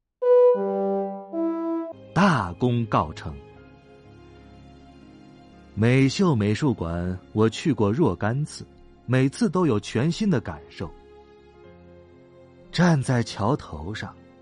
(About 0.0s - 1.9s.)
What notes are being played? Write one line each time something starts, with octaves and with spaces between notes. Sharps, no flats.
B4
G3
E4